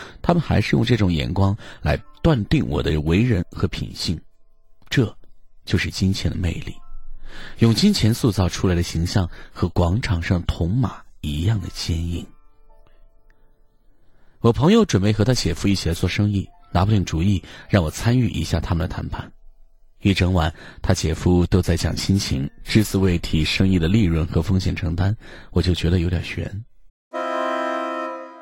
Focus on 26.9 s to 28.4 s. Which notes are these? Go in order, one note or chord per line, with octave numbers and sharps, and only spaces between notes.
C4 E4 F4 D#5 E5